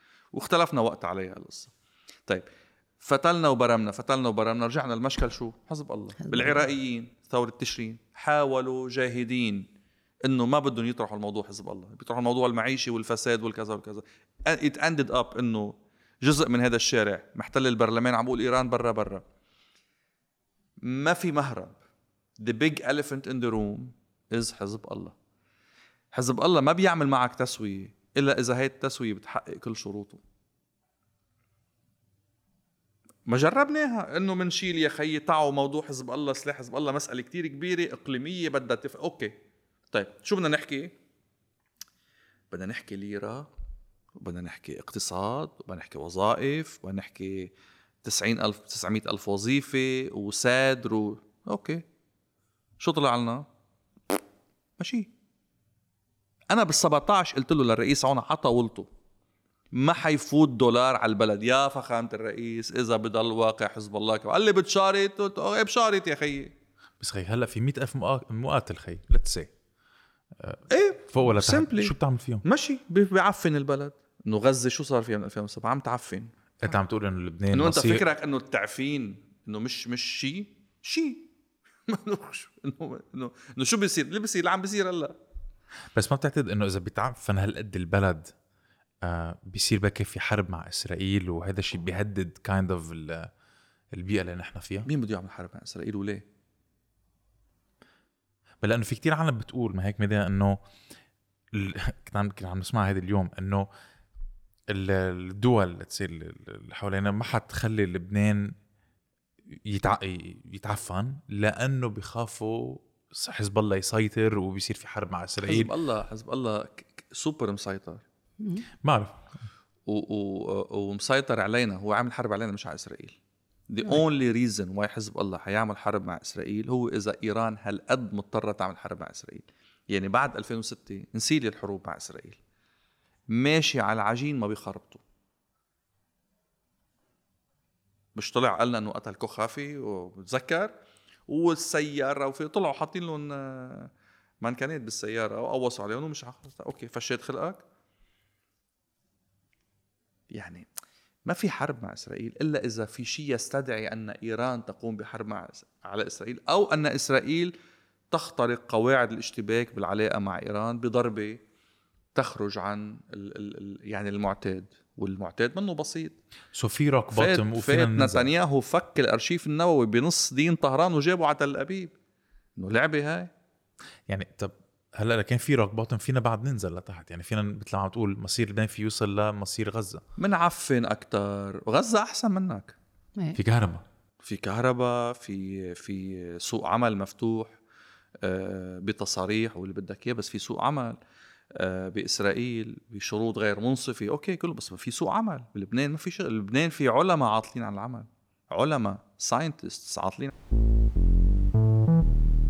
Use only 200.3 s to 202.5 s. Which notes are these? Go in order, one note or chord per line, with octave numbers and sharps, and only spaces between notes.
A1
F1
G1
A2
E3
D#1